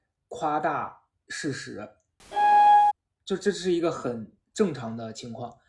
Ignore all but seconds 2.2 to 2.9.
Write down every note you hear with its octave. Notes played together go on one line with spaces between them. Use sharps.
G#5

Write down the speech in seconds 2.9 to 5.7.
就这是一个很正常的情况。